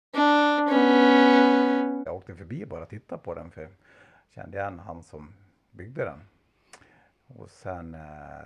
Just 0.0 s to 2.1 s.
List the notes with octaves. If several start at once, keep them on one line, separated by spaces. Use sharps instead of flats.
D4
B3 C#4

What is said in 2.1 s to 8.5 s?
jag åkte förbi bara och tittade på den för jag kände igen han som byggde den. Och sen